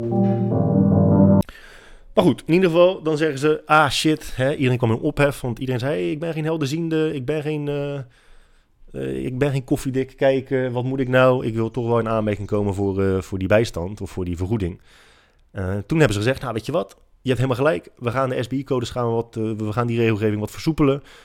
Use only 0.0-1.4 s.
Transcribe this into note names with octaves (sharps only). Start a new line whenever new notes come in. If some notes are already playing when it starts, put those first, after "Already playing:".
Already playing: A#2
G3
G3
G#1
G2
G#1
G2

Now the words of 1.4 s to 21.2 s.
Maar goed, in ieder geval, dan zeggen ze, ah shit, hè, iedereen kwam in ophef, want iedereen zei, hey, ik ben geen helderziende, ik ben geen... Uh, uh, ik ben geen koffiedik kijken, wat moet ik nou? Ik wil toch wel in aanmerking komen voor, uh, voor die bijstand of voor die vergoeding. Toen hebben ze gezegd, nou weet je wat, je hebt helemaal gelijk. We gaan de SBI-codes gaan we, wat, we gaan die regelgeving wat versoepelen.